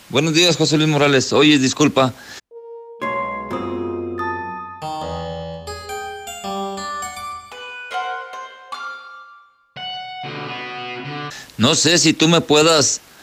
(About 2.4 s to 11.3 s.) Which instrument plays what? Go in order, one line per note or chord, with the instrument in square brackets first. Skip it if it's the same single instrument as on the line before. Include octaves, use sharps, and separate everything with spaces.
[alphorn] A#4
[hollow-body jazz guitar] B1 C#5 [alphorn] G#3 [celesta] C6 C7
[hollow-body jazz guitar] F#2 C4 [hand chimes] B3 D#6 [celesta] F4
[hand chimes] A5 D#6 A6
[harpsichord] D#3
E2
G#4
G5
F5
G3
D4
F#5
D6
[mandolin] B4
A#4 C5 F5 F#5
C5
D6 F6
[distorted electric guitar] F#5
B2 D3
B3 F#4
D3